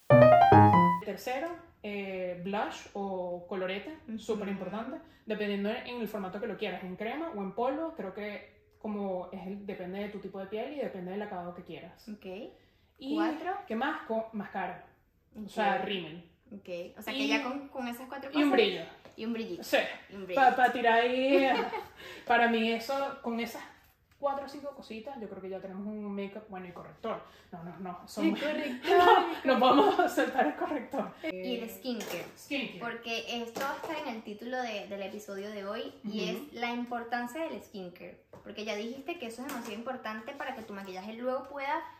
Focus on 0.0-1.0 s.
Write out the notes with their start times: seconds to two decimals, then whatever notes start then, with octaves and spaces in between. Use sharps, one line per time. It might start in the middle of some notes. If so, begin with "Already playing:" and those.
0.10 B2 D5
0.22 D#5
0.32 F5
0.41 G5
0.52 G#2 G#5
0.73 F3 B5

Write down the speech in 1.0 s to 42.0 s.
Tercero, eh, blush o colorete, súper importante, dependiendo en el formato que lo quieras, en crema o en polvo, creo que como es el- depende de tu tipo de piel y depende del acabado que quieras. Ok. Y Cuatro. ¿Qué más? Con mascara. O ok, sea, rímel. ok. O sea Y- que ya con, con esas cuatro cosas. Y un brillo. Y un brillito. Sí. Para tirar ahí. para mí, eso, con esas cuatro o cinco cositas, yo creo que ya tenemos un make-up, bueno, y corrector. No, no, no. Son, no, no vamos saltar el corrector. Y el skincare. Skincare. Porque esto está en el título de- del episodio de hoy y es la importancia del skincare. Porque ya dijiste que eso es demasiado importante para que tu maquillaje luego pueda